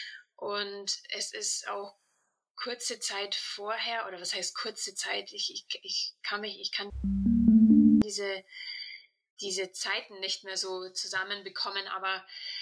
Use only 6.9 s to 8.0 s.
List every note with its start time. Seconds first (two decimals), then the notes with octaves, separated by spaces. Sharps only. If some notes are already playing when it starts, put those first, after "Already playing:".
Already playing: C2
7.04 G3
7.26 A#3
7.48 A3
7.70 D4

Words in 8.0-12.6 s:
diese, diese Zeiten nicht mehr so zusammenbekommen, aber